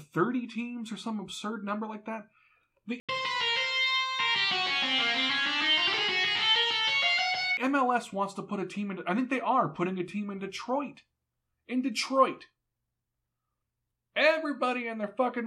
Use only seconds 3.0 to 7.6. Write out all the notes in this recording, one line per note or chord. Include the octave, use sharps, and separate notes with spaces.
C5
B4
A#4
C5
A#4
G4
F#4
C#4
C4
A#3
C4
C#4
D4
D#4
F4
G4
A4
G#4
F#4
G#4
A#4
A4
A#4
A4
C#5
F5
F#5
F#5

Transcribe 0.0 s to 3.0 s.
30 teams or some absurd number like that. The